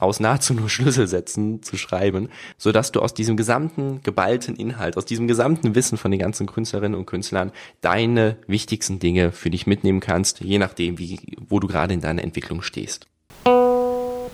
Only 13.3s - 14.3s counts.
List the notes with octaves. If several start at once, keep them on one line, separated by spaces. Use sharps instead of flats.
B3